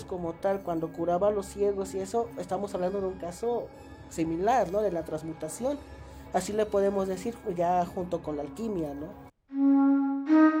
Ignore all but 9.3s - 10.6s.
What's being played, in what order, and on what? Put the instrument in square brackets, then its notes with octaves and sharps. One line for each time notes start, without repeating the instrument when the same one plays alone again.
[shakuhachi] C#4
D#4